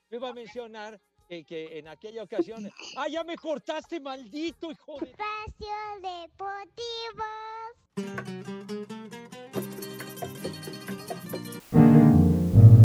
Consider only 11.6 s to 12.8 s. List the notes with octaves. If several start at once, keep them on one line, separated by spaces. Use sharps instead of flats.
A#2 D3 D#3 G#3 A#3
F2
G#1 A#2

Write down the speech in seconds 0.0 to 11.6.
Me iba a mencionar que, que en aquella ocasión. ¡Ah, ya me cortaste, maldito hijo de. Espacio Deportivo.